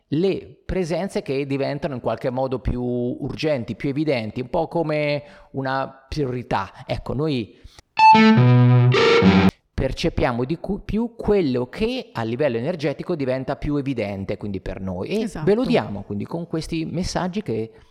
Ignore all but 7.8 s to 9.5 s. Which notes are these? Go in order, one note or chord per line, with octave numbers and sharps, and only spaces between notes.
A5
A3
B2
G4 A4 A#4
F#2 G3